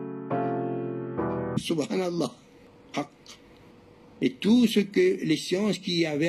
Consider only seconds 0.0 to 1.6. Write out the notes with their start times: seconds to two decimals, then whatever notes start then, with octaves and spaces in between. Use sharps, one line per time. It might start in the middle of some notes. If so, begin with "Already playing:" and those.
Already playing: C#3 F#3 A3
0.30 C3 F3 A3 C#4 F4
1.17 E2 B2 G3 B3 E4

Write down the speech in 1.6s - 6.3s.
subhanallah. Et tout ce que les sciences qu'il y avait